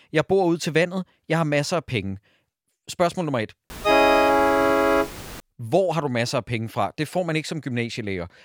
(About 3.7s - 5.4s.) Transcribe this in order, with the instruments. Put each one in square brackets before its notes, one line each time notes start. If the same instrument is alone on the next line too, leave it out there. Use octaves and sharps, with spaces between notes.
[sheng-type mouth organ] C#4 E4 G#4 D#5 D#6